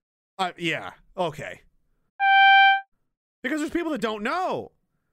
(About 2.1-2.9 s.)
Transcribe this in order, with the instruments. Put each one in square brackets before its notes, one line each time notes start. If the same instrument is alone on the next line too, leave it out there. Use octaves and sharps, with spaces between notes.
[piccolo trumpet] G5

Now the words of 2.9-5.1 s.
Because there's people that don't know.